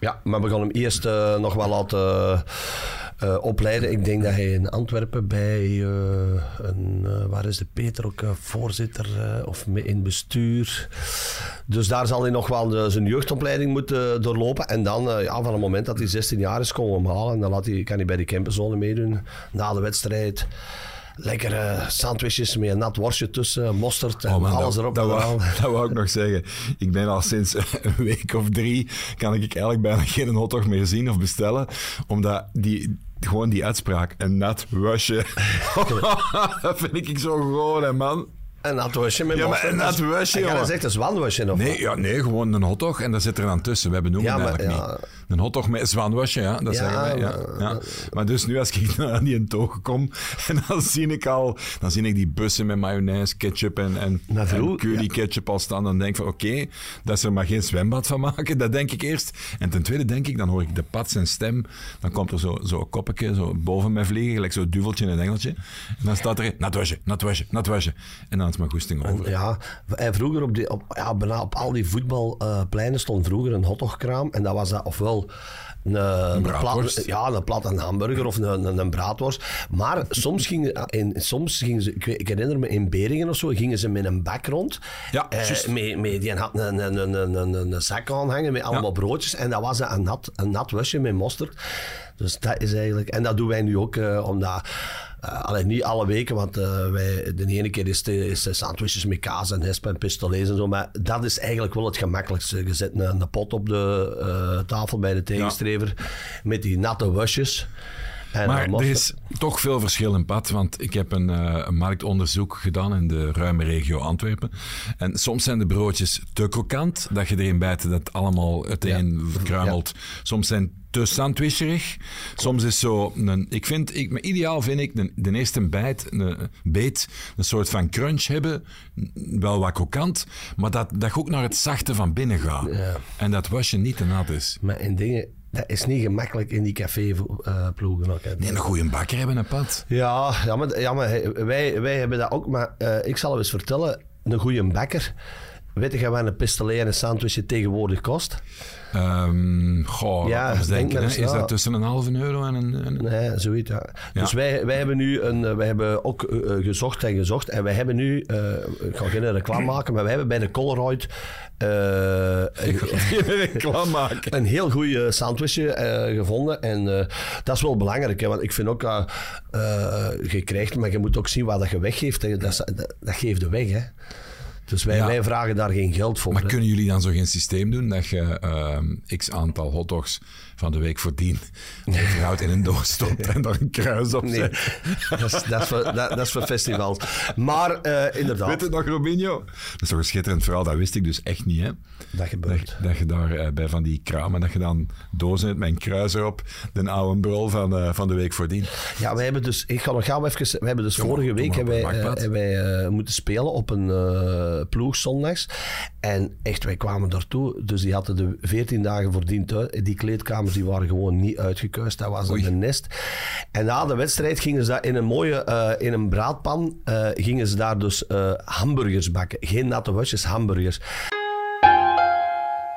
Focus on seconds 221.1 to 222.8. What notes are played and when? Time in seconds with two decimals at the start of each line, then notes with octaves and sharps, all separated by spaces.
221.12 G#4
221.63 F4 G5 G#5
221.97 F5